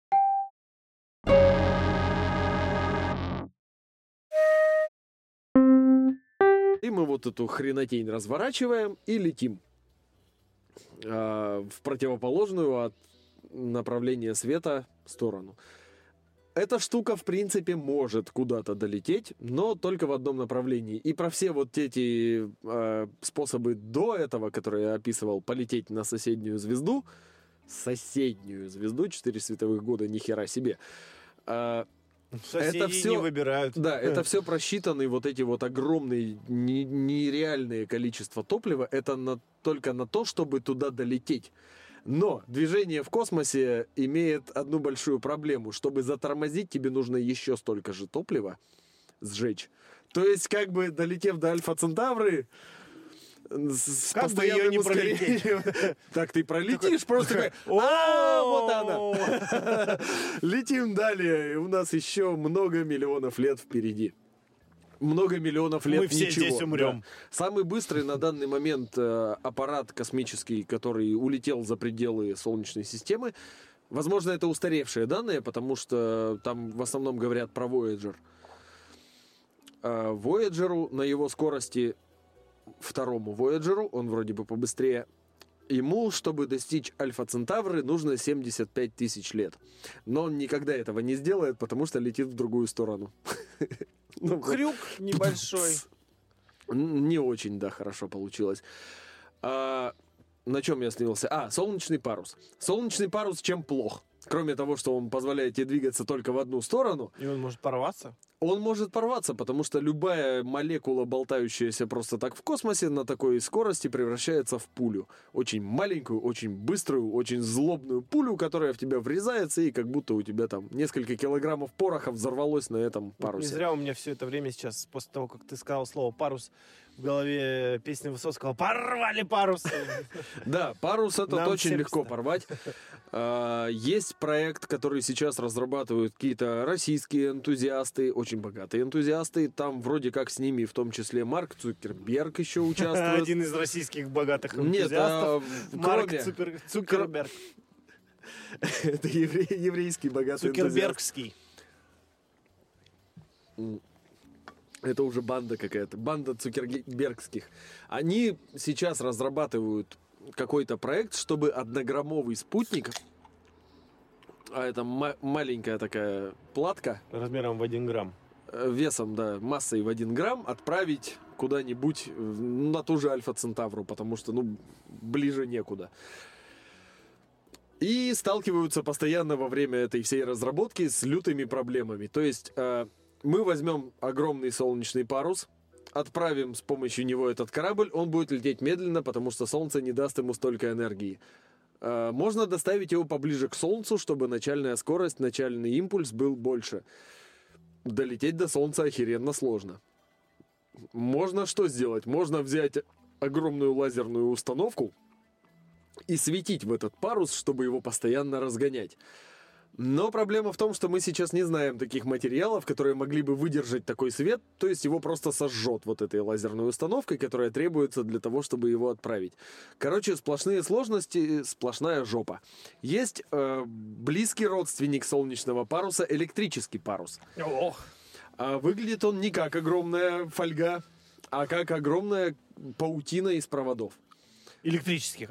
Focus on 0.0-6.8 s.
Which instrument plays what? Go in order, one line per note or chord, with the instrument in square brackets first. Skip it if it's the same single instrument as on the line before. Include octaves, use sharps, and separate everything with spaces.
[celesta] G5
[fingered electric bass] F1 F#2 [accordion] G3 D#4 G#4 [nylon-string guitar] C#5 F5
[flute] D#5
[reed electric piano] C4
G4